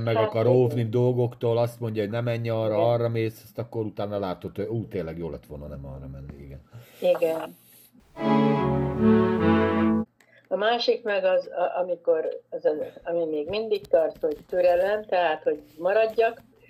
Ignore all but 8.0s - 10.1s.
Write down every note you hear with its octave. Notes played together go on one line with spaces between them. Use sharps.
D3 A3 C#4 E4 G#4
D2 C#3 F#3
A2 F#3 A3
F#2 E3 A3